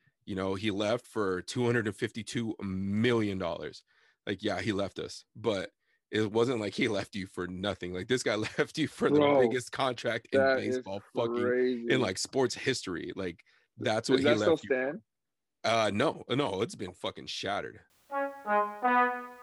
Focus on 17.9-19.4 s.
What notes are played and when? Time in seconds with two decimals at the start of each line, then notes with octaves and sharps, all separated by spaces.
18.10 C#4
18.46 G#3
18.83 B3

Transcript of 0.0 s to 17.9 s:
You know, he left for $252 million. Like, yeah, he left us, but it wasn't like he left you for nothing. Like, this guy left you for the Bro, biggest contract in baseball, fucking crazy. in like sports history. Like, that's what Does he that still you stand? uh no, no, it's been fucking shattered.